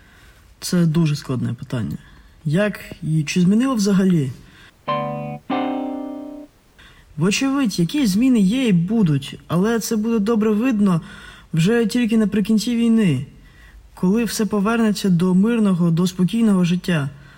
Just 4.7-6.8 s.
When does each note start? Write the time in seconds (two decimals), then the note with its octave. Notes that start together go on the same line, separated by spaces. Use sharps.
4.88 D2 B3 D5 C6
5.50 C4 D4 D#4 G4 C5 F#5